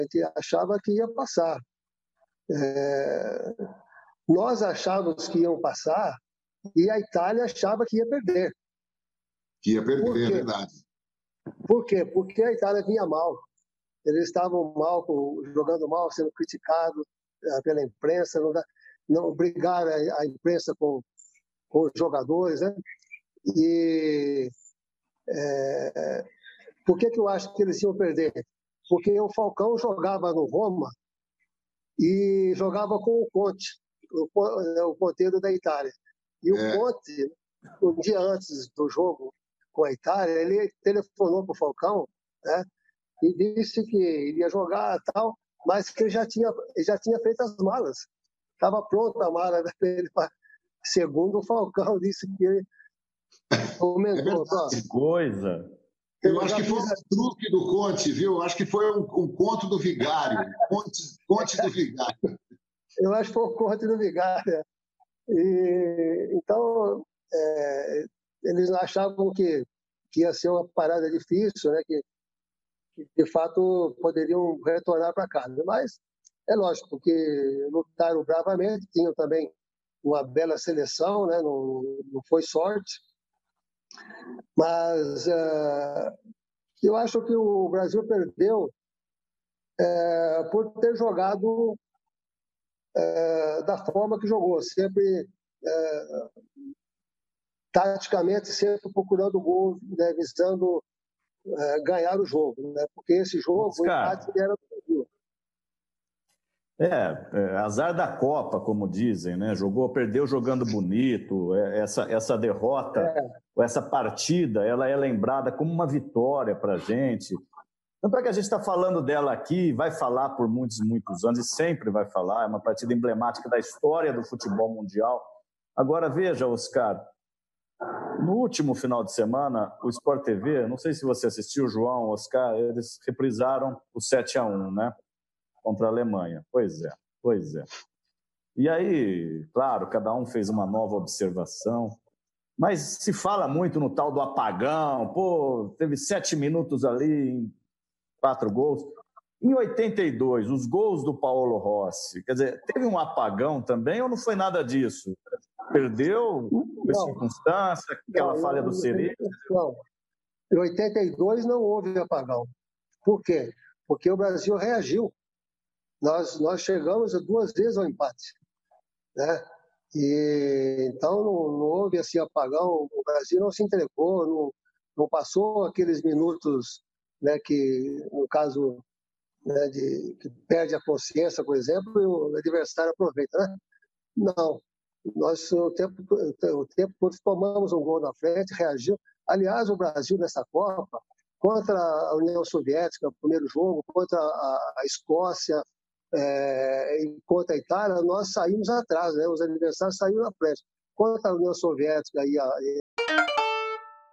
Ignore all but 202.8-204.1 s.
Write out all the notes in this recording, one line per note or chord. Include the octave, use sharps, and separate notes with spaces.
A#4
D#4
F5
D5
A4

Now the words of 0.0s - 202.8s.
gente achava que ia passar. É, nós achávamos que iam passar e a Itália achava que ia perder. Que ia perder, é verdade. Por quê? Porque a Itália vinha mal. Eles estavam mal, jogando mal, sendo criticados é, pela imprensa, não, dá, não obrigaram a, imprensa com, com os jogadores. Né? E é, por que, que eu acho que eles iam perder? Porque o Falcão jogava no Roma e jogava com o Conte, o, o ponteiro da Itália. E o é. Conte, um dia antes do jogo com a Itália, ele telefonou para o Falcão né, e disse que iria jogar tal, mas que ele já tinha, ele já tinha feito as malas. Estava pronta a mala dele. Segundo o Falcão, disse que ele comentou. É que coisa! Eu, acho que foi um truque do Conte, viu? Eu acho que foi um, um conto do vigário. Conte, conte do vigário. Eu acho que foi o conto do vigário. E, então, é, eles achavam que, que ia ser uma parada difícil, né? que, que de fato poderiam retornar para casa. Mas é lógico, porque lutaram bravamente, tinham também uma bela seleção, né? não, não foi sorte mas uh, eu acho que o Brasil perdeu uh, por ter jogado uh, da forma que jogou, sempre taticamente, sempre procurando gol, né, visando ganhar o jogo, né? porque esse jogo, o empate era do Brasil. É, é, azar da Copa, como dizem, né? Jogou, perdeu jogando bonito. É, essa, essa derrota, é. essa partida, ela é lembrada como uma vitória para a gente. Tanto é que a gente está falando dela aqui, vai falar por muitos muitos anos, e sempre vai falar, é uma partida emblemática da história do futebol mundial. Agora veja, Oscar, no último final de semana, o Sport TV, não sei se você assistiu, João, Oscar, eles reprisaram o 7 a 1 né? contra a Alemanha. Pois é, pois é. E aí, claro, cada um fez uma nova observação, mas se fala muito no tal do apagão, pô, teve sete minutos ali, em quatro gols. Em 82, os gols do Paulo Rossi, quer dizer, teve um apagão também ou não foi nada disso? Perdeu por circunstância, aquela não, falha do Cerejo? Não, em 82 não houve apagão. Por quê? Porque o Brasil reagiu. nós, nós chegamos duas vezes ao empate. Né? E, então não, não, houve assim apagão, o Brasil não se entregou, não, não passou aqueles minutos né, que, no caso, né, de, que perde a consciência, por exemplo, e o adversário aproveita. Né? Não, nós o tempo, o tempo todo tomamos um gol na frente, reagiu. Aliás, o Brasil nessa Copa, contra a União Soviética, o primeiro jogo, contra a, a Escócia, é, contra a Itália, nós saímos atrás, né? os adversários saíram na frente. Contra a União Soviética e a, e